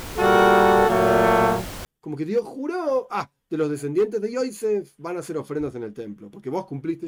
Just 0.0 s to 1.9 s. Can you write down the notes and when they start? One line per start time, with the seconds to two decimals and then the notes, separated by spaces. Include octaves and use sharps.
0.17 A#2 G3 A#3 F#4 A4
0.86 A#2 F#3 A3